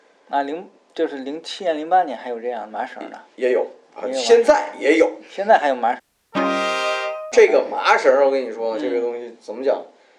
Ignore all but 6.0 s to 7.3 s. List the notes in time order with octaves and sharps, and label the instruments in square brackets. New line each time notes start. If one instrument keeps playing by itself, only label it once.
[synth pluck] G3 C#4 F4 [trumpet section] G4 A#4 C5 [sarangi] D#5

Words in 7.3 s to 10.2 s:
这个麻绳儿，我跟你说，嗯这个东西怎么讲？